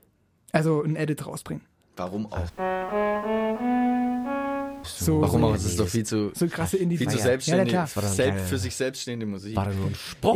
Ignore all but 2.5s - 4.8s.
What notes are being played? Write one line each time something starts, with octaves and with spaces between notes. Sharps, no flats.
F#3
G#3
A3
B3
C#4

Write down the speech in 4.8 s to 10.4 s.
So- Warum so- auch? Es ist doch viel zu, So krasse indie viel zu Ja, selbstständig, ein selbst, für sich selbststehende Musik. War da nur ein Spruch?